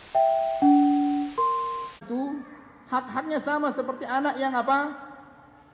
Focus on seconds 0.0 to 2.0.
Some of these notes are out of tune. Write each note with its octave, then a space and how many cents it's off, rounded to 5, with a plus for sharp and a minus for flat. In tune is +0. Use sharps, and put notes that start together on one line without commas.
E5 +0 G5 +0
D4 -35 F#5 +35
A#4 +0 C6 +0